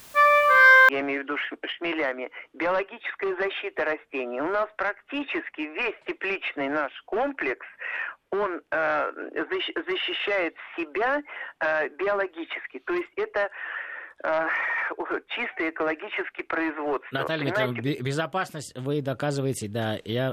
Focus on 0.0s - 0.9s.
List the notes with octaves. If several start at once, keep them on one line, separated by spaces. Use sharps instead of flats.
D5
C5